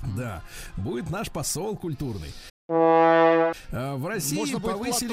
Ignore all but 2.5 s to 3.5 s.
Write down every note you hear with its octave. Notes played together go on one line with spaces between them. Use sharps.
E3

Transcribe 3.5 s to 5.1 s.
А, В России Можно повысили...